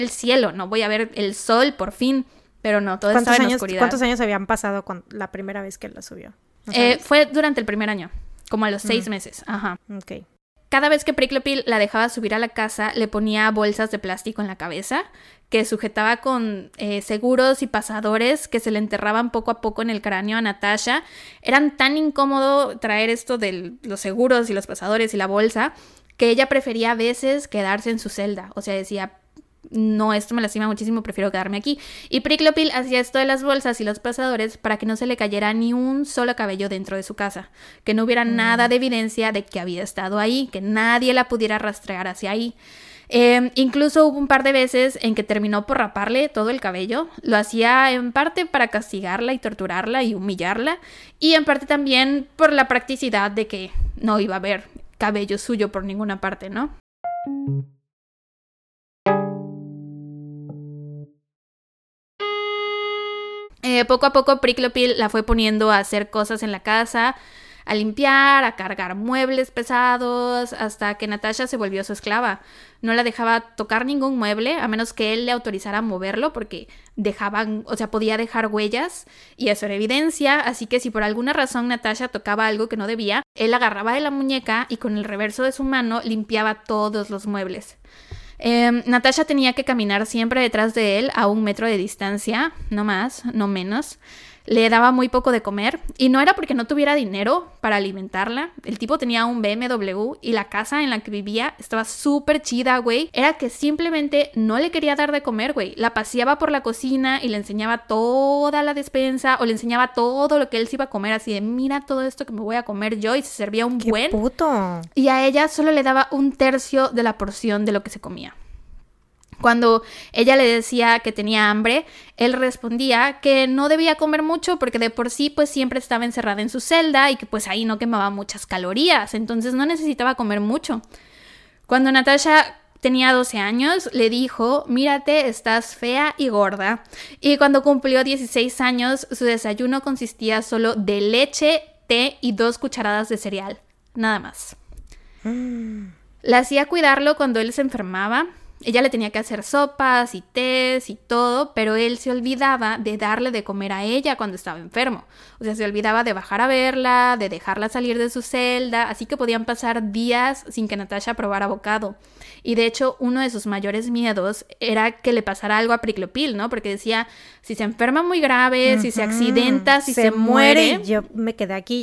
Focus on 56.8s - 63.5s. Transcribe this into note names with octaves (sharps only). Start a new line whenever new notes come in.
F5
C#4
C#3
D3 G3 G#4
G#4